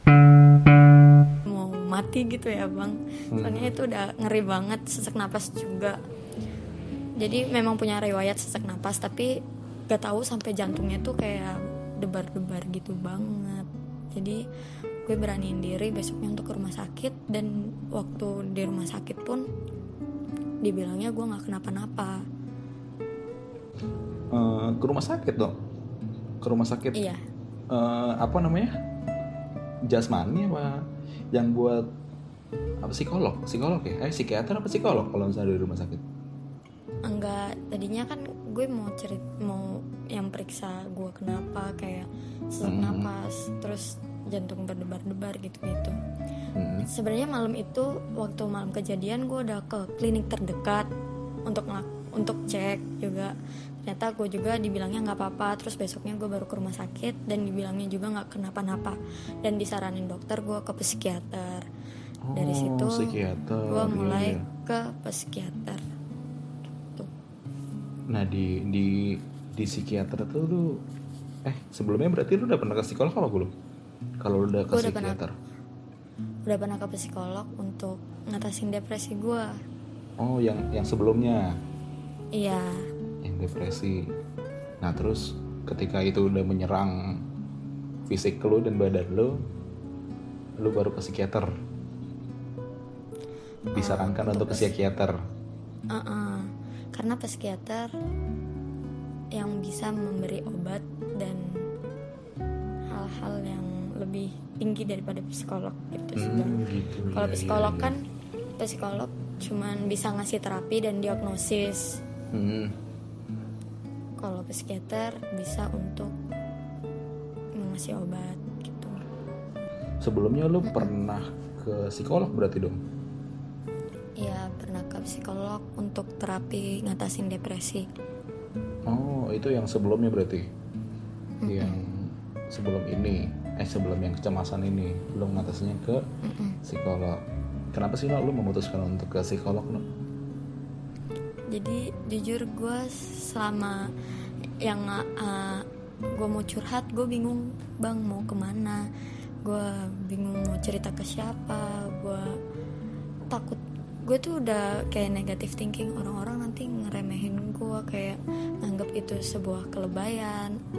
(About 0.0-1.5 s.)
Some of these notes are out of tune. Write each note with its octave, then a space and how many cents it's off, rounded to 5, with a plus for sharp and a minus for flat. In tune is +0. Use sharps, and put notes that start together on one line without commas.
D3 -25
D3 -20